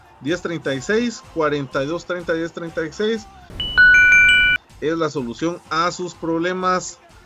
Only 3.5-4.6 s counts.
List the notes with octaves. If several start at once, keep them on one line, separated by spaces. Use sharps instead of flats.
F#7
F#6
D7
D7
F#7